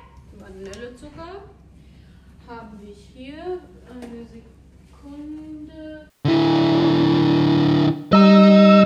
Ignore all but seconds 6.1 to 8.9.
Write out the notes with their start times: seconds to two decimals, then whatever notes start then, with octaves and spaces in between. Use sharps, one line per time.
6.25 D3 E4
8.13 G3 D#5 A#5 E6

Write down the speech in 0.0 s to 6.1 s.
Vanillezucker. Haben wir hier. Eine Sekunde.